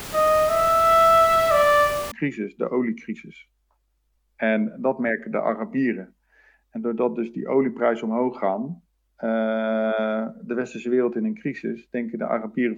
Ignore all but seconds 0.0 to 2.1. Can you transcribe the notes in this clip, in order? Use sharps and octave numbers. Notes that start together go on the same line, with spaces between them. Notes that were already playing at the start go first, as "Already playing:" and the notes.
D#5
E5
D5